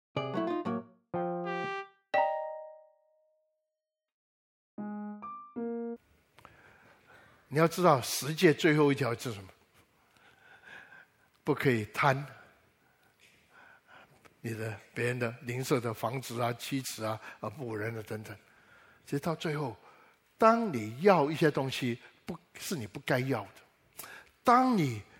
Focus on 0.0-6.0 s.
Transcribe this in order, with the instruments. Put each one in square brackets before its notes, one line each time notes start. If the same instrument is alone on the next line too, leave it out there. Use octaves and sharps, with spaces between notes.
[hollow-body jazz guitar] C3 G#4 D5
F#3 A3 E4
D#4 F4
A2 F#3 A#3
[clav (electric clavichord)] F3 G5
[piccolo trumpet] G4
[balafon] D5 G5 [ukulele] D#5 A#5
[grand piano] G#3
D6
A#3